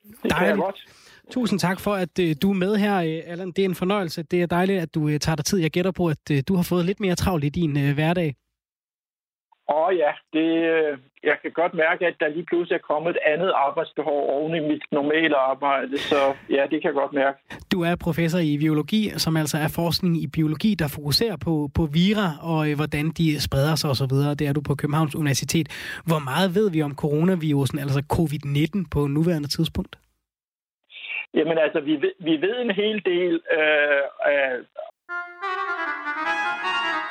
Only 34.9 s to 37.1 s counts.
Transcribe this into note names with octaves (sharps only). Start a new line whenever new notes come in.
F4
G4
F#4
G4
F4
E4
D4
D4
D#4
E4 G#5
F4
F#4 A#5
F4
E4
D#4